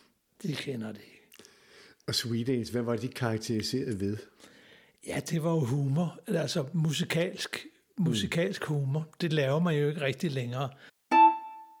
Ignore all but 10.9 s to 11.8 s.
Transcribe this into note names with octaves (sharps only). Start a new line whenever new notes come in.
E4 A5